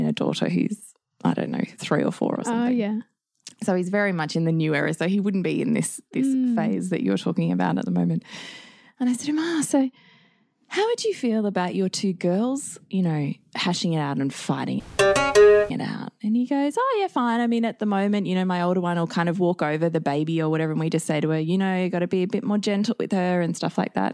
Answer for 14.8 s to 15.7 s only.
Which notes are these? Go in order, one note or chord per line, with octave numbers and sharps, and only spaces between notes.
G3
C#4
G#3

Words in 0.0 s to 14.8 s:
a daughter who's, I don't know, three or four or something. Oh, something. yeah. So he's very much in the new era. So he wouldn't be in this this phase that you're talking about at the moment. And I said to him, ah, so how would you feel about your two girls, you know, hashing it out and fighting